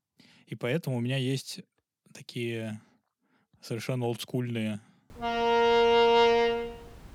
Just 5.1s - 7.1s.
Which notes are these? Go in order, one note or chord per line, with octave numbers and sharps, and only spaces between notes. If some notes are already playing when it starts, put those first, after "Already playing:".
A#3 A#4